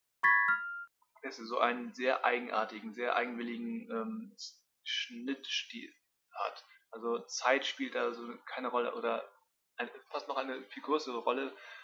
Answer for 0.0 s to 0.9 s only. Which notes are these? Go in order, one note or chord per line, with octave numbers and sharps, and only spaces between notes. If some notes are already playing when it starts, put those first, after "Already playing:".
B5 C#6 G#6 A6 B6
F6